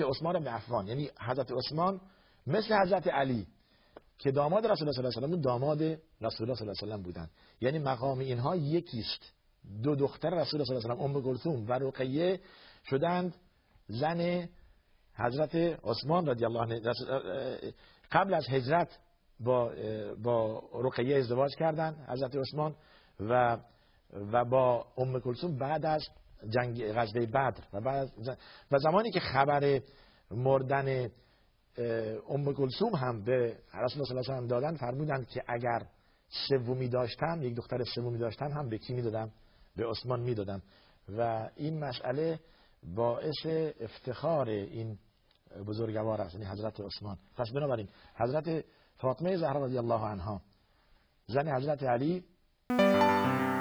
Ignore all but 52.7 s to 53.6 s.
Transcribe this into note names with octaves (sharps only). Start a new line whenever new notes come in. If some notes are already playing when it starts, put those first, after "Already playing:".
Already playing: B3
G3 D5
G2
A5
G2
C3
C3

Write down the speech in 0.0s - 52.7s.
عثمان بن عفان. یعنی حضرت عثمان مثل حضرت علی که داماد رسول الله صلی الله علیه و داماد رسول الله صلی الله علیه و بودند یعنی مقام اینها یکیست. دو دختر رسول الله صلی الله علیه و ام کلثوم و رقیه شدند زن حضرت عثمان رضی الله عنه. قبل از هجرت با با رقیه ازدواج کردند حضرت عثمان و و با ام کلثوم بعد از جنگ غزوه بدر. و بعد و زمانی که خبر مردن ام کلثوم هم به رسول الله صلی و دادن فرمودند که اگر سومی داشتم یک دختر سومی داشتم هم به کی می‌دادم؟ به عثمان می‌دادم. و این مسئله باعث افتخار این بزرگوار است یعنی حضرت عثمان. پس بنابراین حضرت فاطمه زهرا رضی الله عنها زن حضرت علی